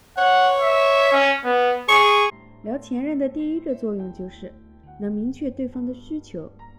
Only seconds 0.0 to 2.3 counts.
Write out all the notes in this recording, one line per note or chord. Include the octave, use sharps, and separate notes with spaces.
C#5 F#5
E5
C#4
B3
G#4 C#6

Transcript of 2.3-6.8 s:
聊前任的第一个作用就是能明确对方的需求。